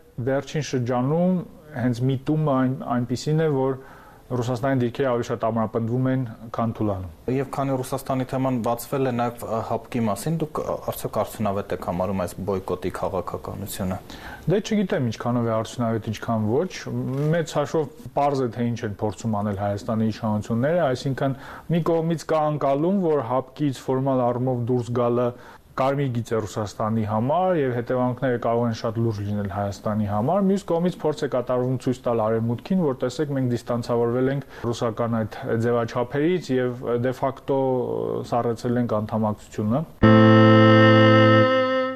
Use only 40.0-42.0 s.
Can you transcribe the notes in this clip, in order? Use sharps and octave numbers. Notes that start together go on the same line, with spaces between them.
A2 C4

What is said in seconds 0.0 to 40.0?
վերջին շրջանում հենց միտումը այն այնպիսին է, որ Ռուսաստանի դիրքերը ավելի շատ ամրապնդվում են, քան Թուլանում։ Եվ քանի Ռուսաստանի թեման բացվել է նաև հապկի մասին, դուք արդյոք արդյունավետ եք համարում այս բոյկոտի քաղաքականությունը։ Դե չգիտեմ ինչքանով է արդյունավետ, ինչքան ոչ։ Մեծ հաշվով པարզ է թե ինչ են փորձում անել Հայաստանի իշխանությունները, այսինքն մի կողմից կա անկալում, որ հապկից ֆորմալ առումով դուրս գալը կարմիր գիծ է Ռուսաստանի համար եւ հետևանքները կարող են շատ լուրջ լինել Հայաստանի համար։ Մյուս կողմից փորձ է կատարվում ցույց տալ արևմուտքին, որ տեսեք մենք դիստանցավորվել ենք ռուսական այդ ձևաչափերից եւ դե ֆակտո սառեցել ենք անդամակցությունը։